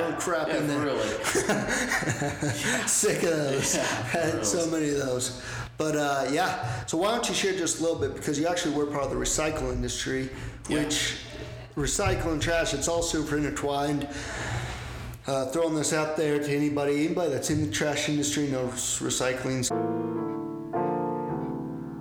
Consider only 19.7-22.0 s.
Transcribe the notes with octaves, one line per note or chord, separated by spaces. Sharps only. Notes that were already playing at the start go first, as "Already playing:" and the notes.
Already playing: A2 E3 A#3 F4 A4
D3 A3 E4
D3 F3 A#3 F4
D2 C3 E3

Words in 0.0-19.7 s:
throwing crap yeah, in there. Really. Sick of those. Yeah, Had so many of those. But uh, yeah, so why don't you share just a little bit because you actually were part of the recycle industry, which recycling trash, it's all super intertwined. Uh, throwing this out there to anybody, anybody that's in the trash industry knows recycling's